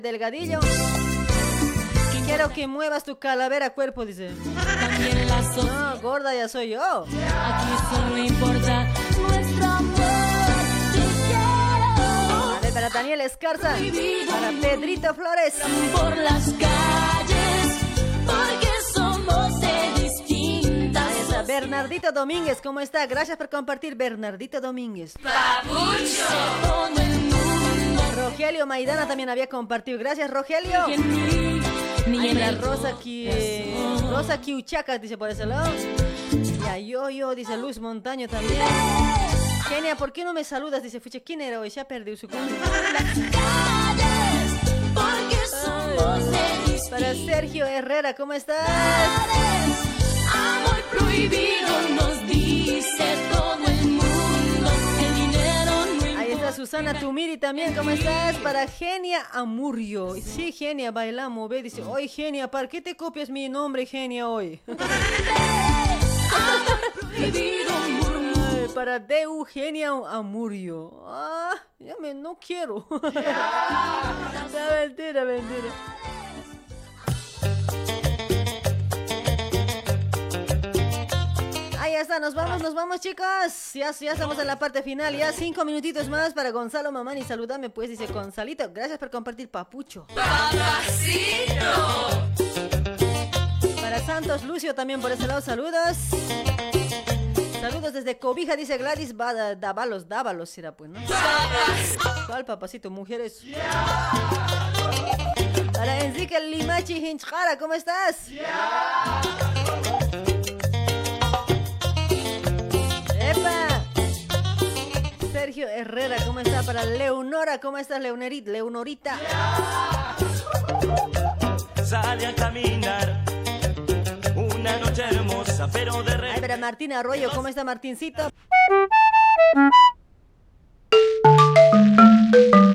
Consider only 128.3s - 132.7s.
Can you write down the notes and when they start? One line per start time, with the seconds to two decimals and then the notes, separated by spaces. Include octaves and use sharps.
128.51 F#5
128.69 G4
128.91 A5
129.12 A5
129.37 E5
129.54 C#4
129.71 B5
130.92 A4
131.25 D3
131.38 D6
131.56 E5
131.73 G#3
131.98 A3
132.33 B4
132.53 G3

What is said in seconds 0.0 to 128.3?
Delgadillo. Quiero que muevas tu calavera cuerpo, dice. No, gorda ya soy yo. Aquí solo importa nuestro amor. A para Daniel Escarza. Para Pedrito Flores. Por las calles porque somos de distintas. Bernardito Domínguez, ¿cómo está? Gracias por compartir, Bernardito Domínguez. Mundo. Rogelio Maidana también había compartido. Gracias, Rogelio. Ni Rosa Ki... Rosa Kiuchacas, dice por ese lado. Ya, yo, yo, dice Luz Montaño también. Genia, ¿por qué no me saludas? Dice Fuche, ¿quién era hoy? Ya perdió su distintas. Para Sergio Herrera, ¿cómo estás? Amor prohibido nos dice todo el mundo. El dinero no Ahí está Susana Tumiri también, ¿cómo estás? Para Genia Amurio. Sí, Genia, bailamos, ve. Dice, oye, Genia, ¿para qué te copias mi nombre, Genia, hoy? prohibido Para de Eugenia Amurio. Ah, ya me, no quiero. Ya, mentira, mentira. Ahí está, nos vamos, nos vamos chicos. Ya, ya estamos en la parte final. Ya cinco minutitos más para Gonzalo Mamani. Saludame pues, dice Gonzalito. Gracias por compartir papucho. Para Santos Lucio también por ese lado, saludos. Saludos desde Cobija, dice Gladys Ba- Dávalos, Dávalos, será pues, ¿no? ¿Cuál papacito? Mujeres. Para Enrique Limachi Hinchara, ¿cómo estás? ¡Epa! Sergio Herrera, ¿cómo está? Para Leonora, ¿cómo estás, Leonerit, Leonorita? Sale a caminar una noche hermosa, pero de Ay, para Martín Arroyo, ¿cómo está Martincito?